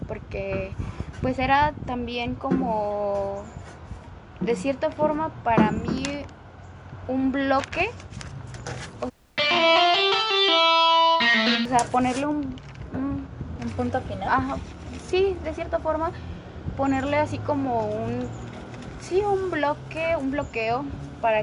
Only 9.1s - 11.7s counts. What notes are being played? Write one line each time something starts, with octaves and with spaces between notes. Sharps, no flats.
D4
F4
E4
F4
G4
A4
G4
E4
A#3
A3
A#3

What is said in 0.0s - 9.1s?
Porque pues era también como, de cierta forma, para mí un bloque, o